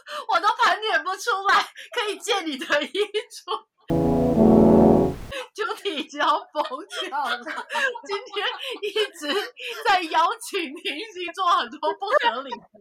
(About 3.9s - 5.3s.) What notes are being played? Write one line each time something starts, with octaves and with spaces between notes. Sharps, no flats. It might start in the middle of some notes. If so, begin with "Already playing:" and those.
Already playing: E2 C#3 E3
B3
E2 C#3 F#3 A3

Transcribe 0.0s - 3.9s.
我都盘点不出来，可以借你的衣橱。